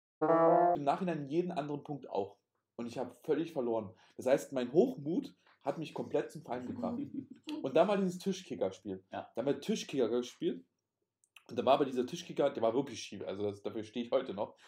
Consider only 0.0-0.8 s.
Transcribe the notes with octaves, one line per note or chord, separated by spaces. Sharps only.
D#3
E3
F3